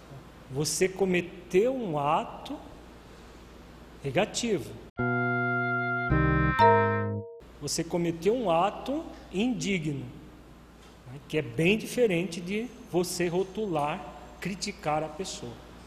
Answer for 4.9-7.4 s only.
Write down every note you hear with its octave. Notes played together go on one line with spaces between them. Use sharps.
B2 F5
C2 D#3 G3 C4
G#2 A#4 E5 A#5